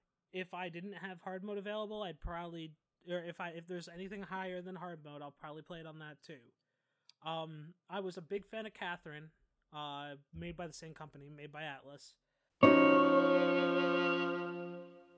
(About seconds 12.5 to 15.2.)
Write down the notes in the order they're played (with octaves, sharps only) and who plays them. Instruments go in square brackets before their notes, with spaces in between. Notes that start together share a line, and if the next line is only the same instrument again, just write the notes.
[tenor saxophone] F3 [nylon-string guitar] C#4 D#4 F#4 [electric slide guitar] C#5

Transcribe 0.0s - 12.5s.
If I didn't have hard mode available, I'd probably or if I if there's anything higher than hard mode, I'll probably play it on that too. Um, I was a big fan of Catherine, uh, made by the same company, made by Atlus.